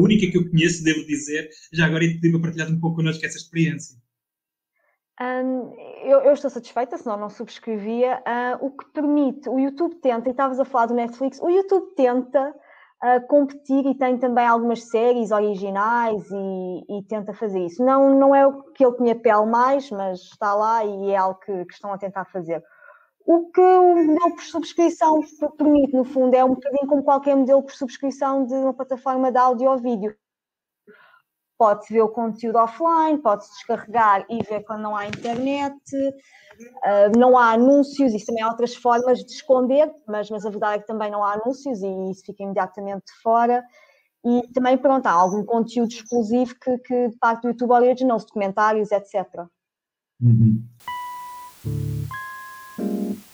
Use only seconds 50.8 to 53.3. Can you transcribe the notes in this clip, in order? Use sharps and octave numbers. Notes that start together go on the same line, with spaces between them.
B5
D#2 A2 D3
C6 G#6
G3 G#3 A#3 C#4 F4